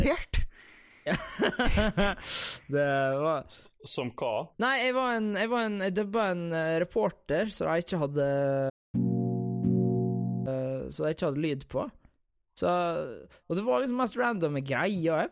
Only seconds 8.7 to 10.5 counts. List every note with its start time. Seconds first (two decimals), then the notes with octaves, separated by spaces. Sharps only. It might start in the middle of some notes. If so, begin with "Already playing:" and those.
8.94 B2 F#3 A#3 C#4
9.63 B2 F#3 A#3 C#4